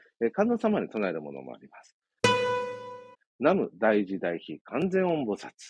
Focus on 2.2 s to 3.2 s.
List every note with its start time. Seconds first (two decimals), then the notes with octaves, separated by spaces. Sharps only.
2.24 B4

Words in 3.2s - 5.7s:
南無大慈大悲完全音菩薩